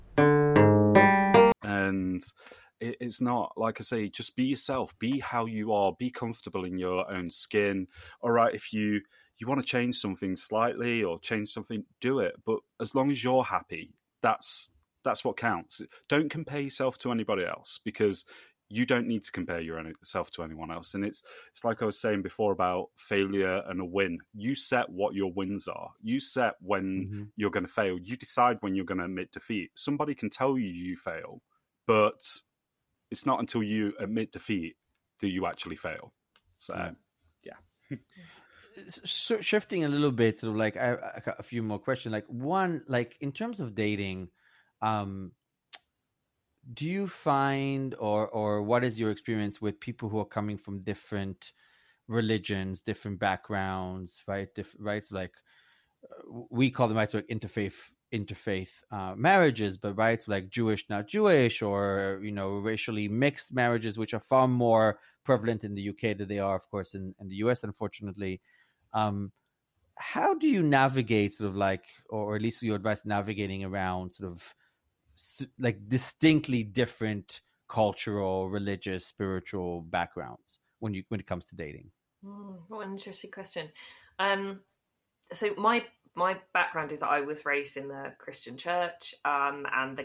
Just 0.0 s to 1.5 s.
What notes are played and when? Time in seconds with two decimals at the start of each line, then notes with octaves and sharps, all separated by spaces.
0.18 D3
0.56 G#2
0.95 G3
1.34 A#3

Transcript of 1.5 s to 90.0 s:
And it's not like i say just be yourself. Be how you are. Be comfortable in your own skin. All right if you you want to change something slightly or change something do it. But as long as you're happy that's that's what counts. Don't compare yourself to anybody else because you don't need to compare yourself to anyone else. And it's it's like i was saying before about failure and a win. You set what your wins are. You set when Mhm. you're going to fail. You decide when you're going to admit defeat. Somebody can tell you you fail but it's not until you admit defeat that you actually fail. So Yeah. yeah. S- shifting a little bit, sort of like I, I got a few more questions. Like one, like in terms of dating, um, do you find or or what is your experience with people who are coming from different religions, different backgrounds, right? Diff- right, so like we call them right, so like interfaith interfaith uh, marriages, but right, so like Jewish, not Jewish, or you know, racially mixed marriages, which are far more prevalent in the UK than they are, of course, in, in the US, unfortunately. Um, how do you navigate, sort of like, or at least your advice navigating around, sort of like distinctly different cultural, religious, spiritual backgrounds when you when it comes to dating? Mm, what an interesting question. Um, so my my background is I was raised in the Christian church, um, and the